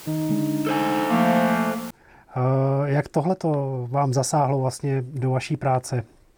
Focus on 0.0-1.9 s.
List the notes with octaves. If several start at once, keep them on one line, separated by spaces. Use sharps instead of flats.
D#3 D#4
D3 G#3 D4
A4 C5 G#5
F3 A3 A#3 D6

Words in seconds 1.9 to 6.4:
Eh, jak tohle to vám zasáhlo vlastně do vaší práce?